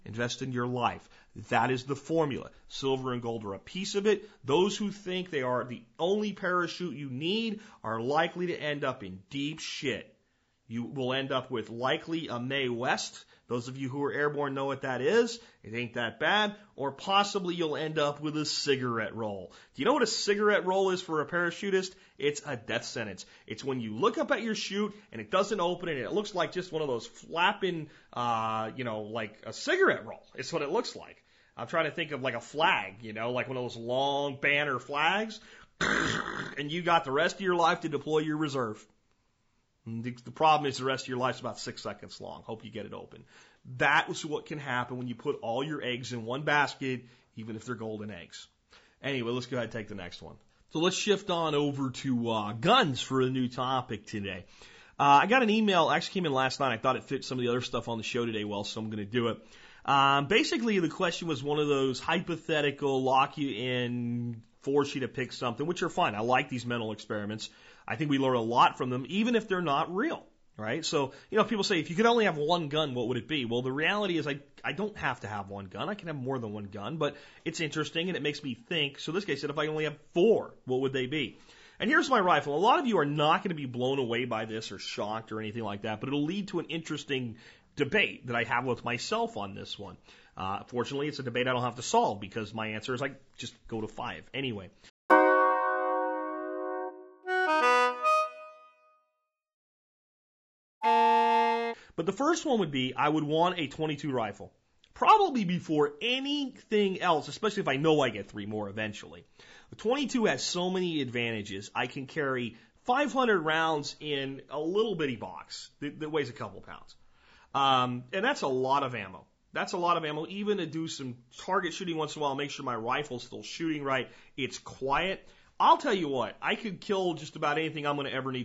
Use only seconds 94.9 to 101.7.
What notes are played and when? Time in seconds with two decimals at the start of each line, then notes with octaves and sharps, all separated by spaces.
95.10 D#4 F#4 C5
97.26 F#4
97.47 D#4
97.61 B3
98.02 D#5
100.83 A#3 A5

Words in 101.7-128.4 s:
But the first one would be I would want a 22 rifle. Probably before anything else, especially if I know I get three more eventually. The 22 has so many advantages. I can carry 500 rounds in a little bitty box that, that weighs a couple pounds. Um, and that's a lot of ammo. That's a lot of ammo, even to do some target shooting once in a while, make sure my rifle's still shooting right. It's quiet. I'll tell you what, I could kill just about anything I'm going to ever need